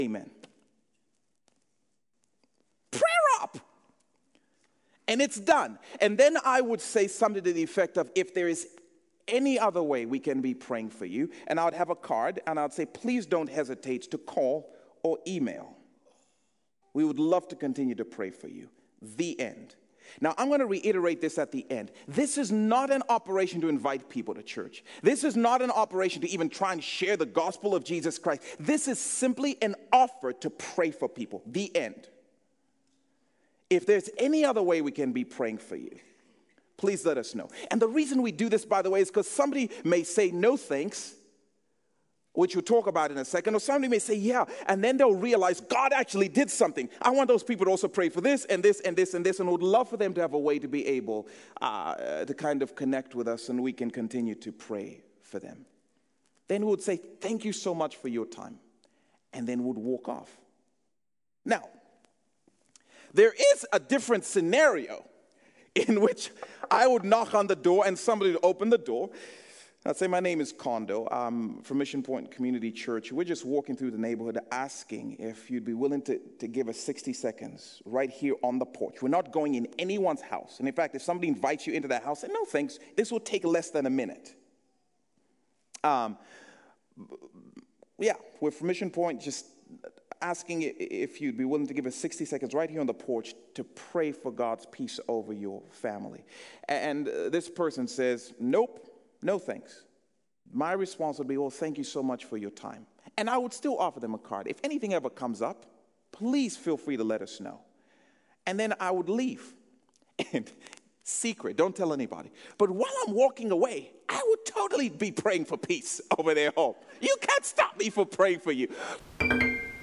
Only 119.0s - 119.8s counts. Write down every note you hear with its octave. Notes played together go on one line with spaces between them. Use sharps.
D7
G6
C7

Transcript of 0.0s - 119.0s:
Amen. Prayer op! And it's done. And then I would say something to the effect of if there is any other way we can be praying for you, and I would have a card and I would say, please don't hesitate to call or email. We would love to continue to pray for you. The end. Now, I'm going to reiterate this at the end. This is not an operation to invite people to church. This is not an operation to even try and share the gospel of Jesus Christ. This is simply an offer to pray for people. The end. If there's any other way we can be praying for you, please let us know. And the reason we do this, by the way, is because somebody may say no thanks which we'll talk about in a second, or somebody may say, yeah, and then they'll realize God actually did something. I want those people to also pray for this and this and this and this, and would love for them to have a way to be able uh, to kind of connect with us and we can continue to pray for them. Then we would say, thank you so much for your time, and then would walk off. Now, there is a different scenario in which I would knock on the door and somebody would open the door I'd say my name is Kondo. I'm from Mission Point Community Church. We're just walking through the neighborhood asking if you'd be willing to, to give us 60 seconds right here on the porch. We're not going in anyone's house. And in fact, if somebody invites you into that house, say, no thanks, this will take less than a minute. Um, yeah, we're from Mission Point, just asking if you'd be willing to give us 60 seconds right here on the porch to pray for God's peace over your family. And uh, this person says, nope. No thanks. My response would be, Well, thank you so much for your time. And I would still offer them a card. If anything ever comes up, please feel free to let us know. And then I would leave. And secret, don't tell anybody. But while I'm walking away, I would totally be praying for peace over their home. You can't stop me from praying for you.